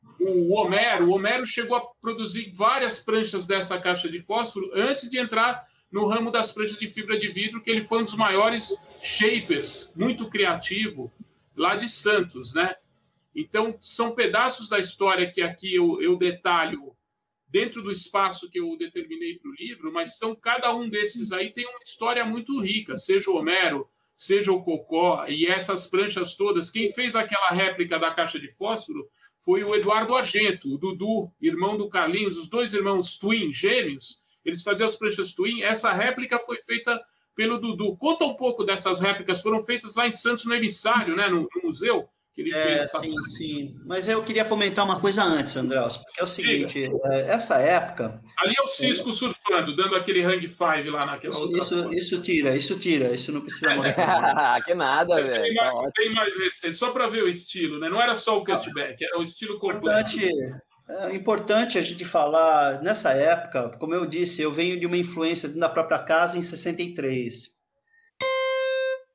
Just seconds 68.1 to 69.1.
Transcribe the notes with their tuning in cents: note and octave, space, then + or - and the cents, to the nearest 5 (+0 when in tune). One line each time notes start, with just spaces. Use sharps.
C5 +5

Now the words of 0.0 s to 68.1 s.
o Homero. O Homero chegou a produzir várias pranchas dessa caixa de fósforo antes de entrar no ramo das pranchas de fibra de vidro, que ele foi um dos maiores shapers, muito criativo, lá de Santos, né? Então, são pedaços da história que aqui eu, eu detalho dentro do espaço que eu determinei para o livro, mas são cada um desses aí tem uma história muito rica, seja o Homero, seja o Cocó e essas pranchas todas. Quem fez aquela réplica da caixa de fósforo foi o Eduardo Argento, o Dudu, irmão do Carlinhos, os dois irmãos twin, gêmeos. Eles faziam as pranchas twin. Essa réplica foi feita pelo Dudu. Conta um pouco dessas réplicas. Foram feitas lá em Santos, no emissário, né, no, no museu que ele é, fez. Sim, sim. Mas eu queria comentar uma coisa antes, Andrés, porque é o seguinte, é, essa época... Ali é o Cisco é... surfando, dando aquele hang five lá naquela isso, outra isso, isso, tira, isso tira, isso não precisa mostrar. que nada, velho. Tem, mais, tá tem mais recente, só para ver o estilo, né? Não era só o cutback, era o estilo completo. Importante, é importante a gente falar, nessa época, como eu disse, eu venho de uma influência da própria casa em 63.